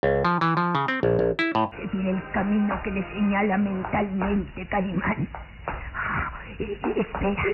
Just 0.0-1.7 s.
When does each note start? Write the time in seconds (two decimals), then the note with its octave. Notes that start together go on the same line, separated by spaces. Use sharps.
0.03 C#2
0.25 F3
0.41 E3
0.57 F3
0.75 C#3
0.88 C4
1.03 A#1
1.19 A#1
1.39 E4
1.55 A2